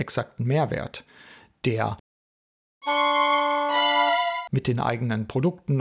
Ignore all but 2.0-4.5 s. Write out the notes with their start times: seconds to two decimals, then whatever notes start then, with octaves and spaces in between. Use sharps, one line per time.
2.87 D4 C6 C#6
3.72 F5 B5